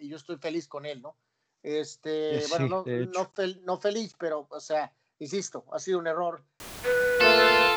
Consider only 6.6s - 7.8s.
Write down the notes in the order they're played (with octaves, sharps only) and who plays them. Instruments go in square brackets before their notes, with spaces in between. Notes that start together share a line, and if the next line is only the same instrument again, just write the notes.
[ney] B4
[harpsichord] A3 A#3 [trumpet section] F4 [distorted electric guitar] A4